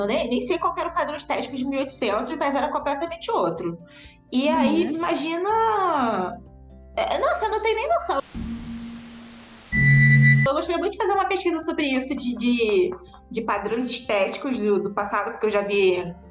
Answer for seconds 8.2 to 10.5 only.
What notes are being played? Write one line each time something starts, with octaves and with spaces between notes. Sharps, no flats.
A#3
C#3 A3 B6